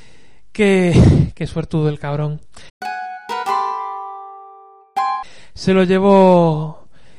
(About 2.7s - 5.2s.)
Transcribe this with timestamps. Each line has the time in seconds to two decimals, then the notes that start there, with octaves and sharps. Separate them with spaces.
2.82 F#5 G#5
3.29 A#4 B4 F#5
3.46 G4 A4 B5 C6
4.96 G5 G#5 C6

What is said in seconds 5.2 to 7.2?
Se lo llevó